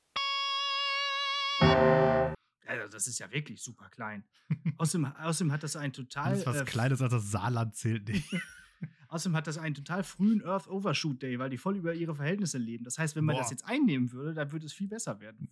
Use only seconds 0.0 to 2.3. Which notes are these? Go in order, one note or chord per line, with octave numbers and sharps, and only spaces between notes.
C#5
D#2 C3